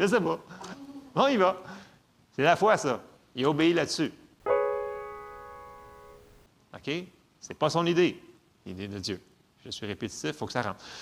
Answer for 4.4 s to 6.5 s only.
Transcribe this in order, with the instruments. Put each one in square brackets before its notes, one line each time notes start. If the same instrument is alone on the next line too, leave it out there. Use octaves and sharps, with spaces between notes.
[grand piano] G#4 B4 C#5